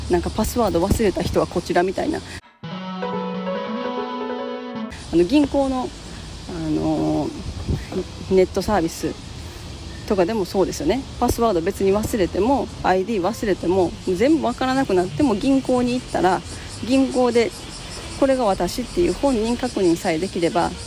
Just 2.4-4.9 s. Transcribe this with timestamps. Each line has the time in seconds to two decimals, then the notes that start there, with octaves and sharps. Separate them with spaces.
2.64 E3
2.71 F#3
3.02 B4
3.13 F#3 A4
3.34 F#3
3.46 C#5
3.54 G#3 B4
3.68 A3
3.76 B3
3.84 B4
3.97 A4
4.21 A4
4.29 B4
4.38 C#5
4.75 A3